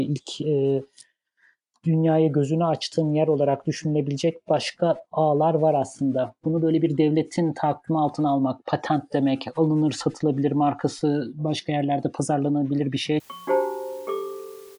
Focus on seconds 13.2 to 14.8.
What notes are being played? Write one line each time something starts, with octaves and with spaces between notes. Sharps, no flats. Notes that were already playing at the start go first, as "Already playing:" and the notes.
C#6
D4 F#4 G4 C5 A5 A#5
G4 A4 D6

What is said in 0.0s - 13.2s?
bir ilk e, dünyaya gözünü açtığın yer olarak düşünülebilecek başka ağlar var aslında. Bunu böyle bir devletin tahakkümü altına almak, patent demek, alınır satılabilir markası başka yerlerde pazarlanabilir bir şeye